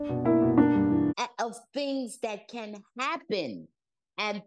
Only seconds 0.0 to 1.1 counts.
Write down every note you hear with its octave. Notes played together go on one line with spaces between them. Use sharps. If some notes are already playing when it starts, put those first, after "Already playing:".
Already playing: D4
B2
A#3 E4
B2
A#3 D4
G2
E3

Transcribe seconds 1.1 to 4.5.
of things that can happen and